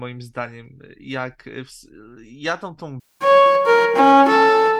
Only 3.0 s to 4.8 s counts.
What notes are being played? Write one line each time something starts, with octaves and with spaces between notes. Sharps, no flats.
C#5
A#4
C#4
A4